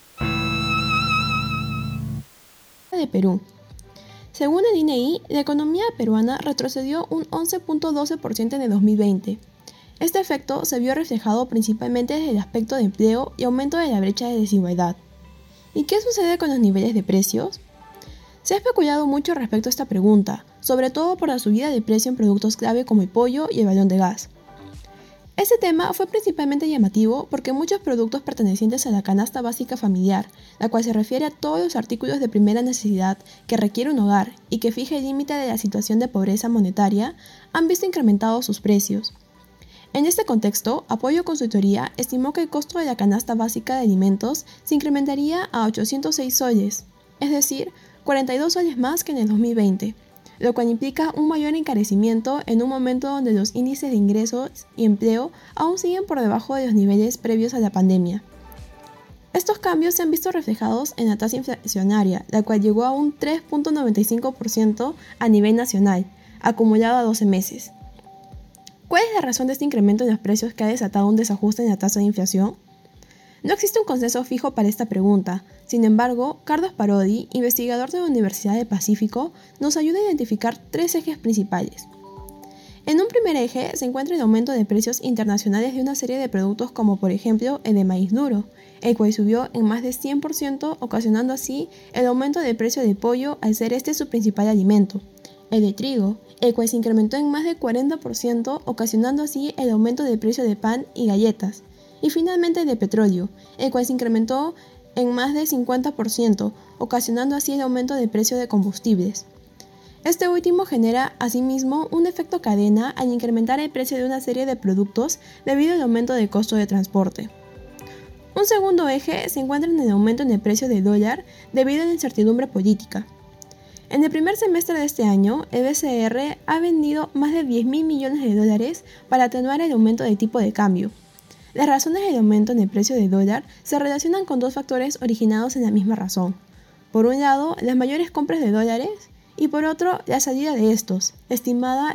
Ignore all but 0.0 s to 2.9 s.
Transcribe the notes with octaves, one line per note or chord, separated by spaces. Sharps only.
C#2 A2 E3 E6